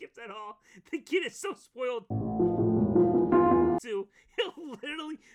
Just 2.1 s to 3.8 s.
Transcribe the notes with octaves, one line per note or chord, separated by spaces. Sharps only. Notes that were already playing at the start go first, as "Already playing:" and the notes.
Already playing: A1
A2
F3
A2
E1
F3
E2
E2 F4
E2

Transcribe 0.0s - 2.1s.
gifts at all. The kid is so spoiled